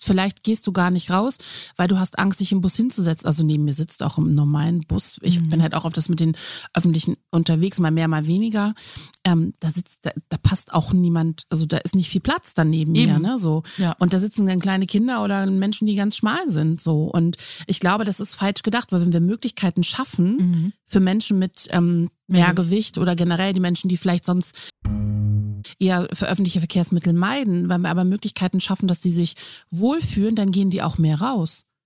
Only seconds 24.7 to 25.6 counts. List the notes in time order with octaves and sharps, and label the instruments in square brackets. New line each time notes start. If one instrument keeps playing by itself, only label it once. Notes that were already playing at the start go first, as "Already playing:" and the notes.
[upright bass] G#2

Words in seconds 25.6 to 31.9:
eher für öffentliche Verkehrsmittel meiden, wenn wir aber Möglichkeiten schaffen, dass die sich wohlfühlen, dann gehen die auch mehr raus.